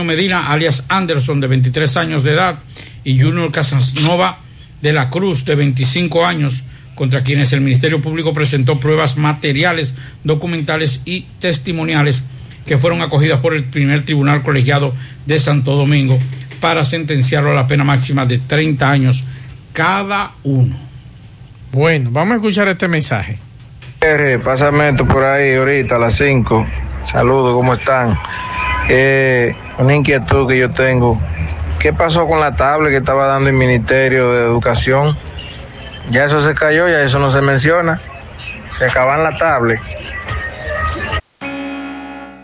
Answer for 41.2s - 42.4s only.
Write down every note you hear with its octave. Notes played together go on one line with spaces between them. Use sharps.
C2 C#4 C#7 D#7